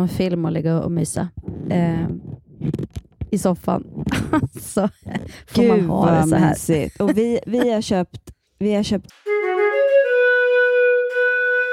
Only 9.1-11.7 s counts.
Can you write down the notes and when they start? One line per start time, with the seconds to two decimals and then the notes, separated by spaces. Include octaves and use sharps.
9.26 G#4
9.42 F#4
9.57 G#4
9.72 C#5
9.88 C#5
10.03 B4
11.10 B4